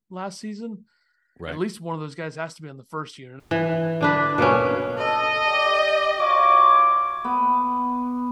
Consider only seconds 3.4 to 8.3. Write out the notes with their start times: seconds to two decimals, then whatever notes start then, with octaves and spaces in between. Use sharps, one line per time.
3.51 E3
4.01 D3 D4 B4
4.38 B2 A#3 B3 C#4
4.97 A4 D#5
5.46 G4 D5
6.19 F4 F#4 C#5 D6
7.24 B3